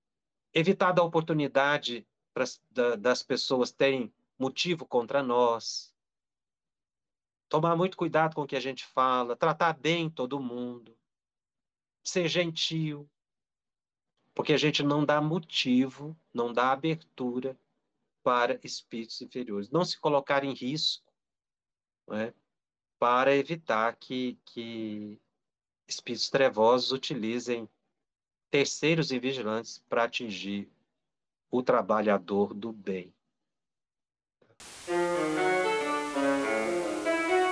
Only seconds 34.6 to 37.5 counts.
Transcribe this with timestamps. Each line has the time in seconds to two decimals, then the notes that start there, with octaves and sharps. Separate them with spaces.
34.88 F3
35.14 D#3
35.35 F#3
35.64 A4
35.79 D4
36.14 C#3
36.41 A2
36.64 F3
36.81 G#2
37.05 E4
37.28 F#4